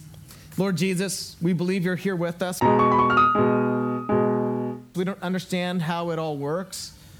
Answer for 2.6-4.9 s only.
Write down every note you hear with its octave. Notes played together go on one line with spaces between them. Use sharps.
B2 G#3 A#5
C#6
B5
C#6
F6
D#6
B2 G#3
B2 G#3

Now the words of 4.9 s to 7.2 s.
We don't understand how it all works,